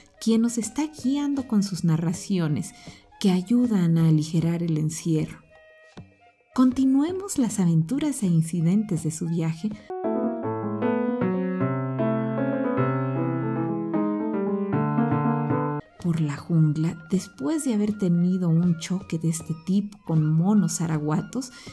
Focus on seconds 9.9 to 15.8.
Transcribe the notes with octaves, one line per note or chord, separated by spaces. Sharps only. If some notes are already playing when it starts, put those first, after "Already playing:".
Already playing: F#4
A3 E4
B3
A#3
A2 A3
G#3
A3 B3
A#3
F#3
C4
C3 C#4
A3 E4
C4 C#4
C4
B3
C3
E3 B3
A3
E3
G#3
G#3 D#4
A3
G3
G#3
D3 A3
A#3
D3
A#3
D3 B3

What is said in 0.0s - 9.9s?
quien nos está guiando con sus narraciones que ayudan a aligerar el encierro. Continuemos las aventuras e incidentes de su viaje